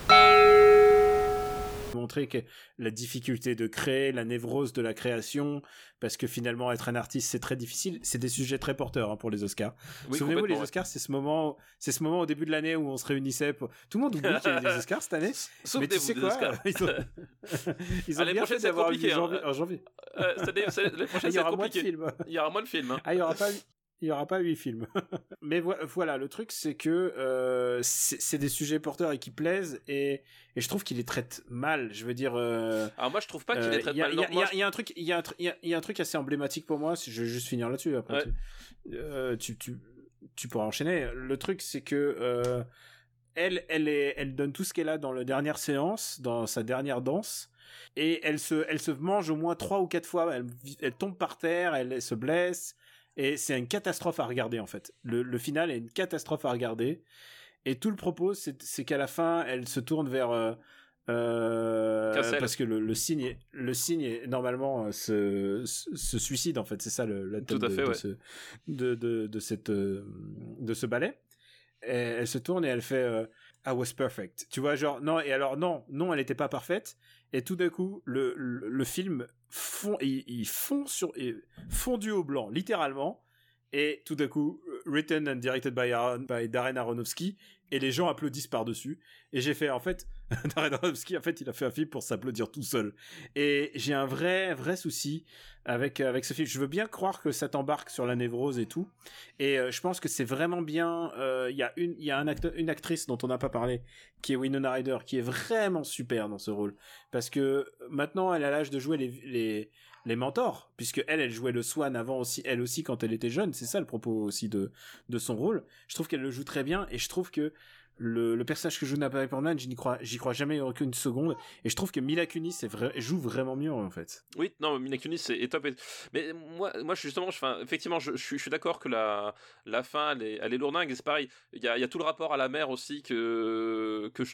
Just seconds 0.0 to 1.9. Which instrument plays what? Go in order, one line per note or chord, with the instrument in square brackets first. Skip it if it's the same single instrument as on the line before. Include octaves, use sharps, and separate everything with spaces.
[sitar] G#3 [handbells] F#5 E6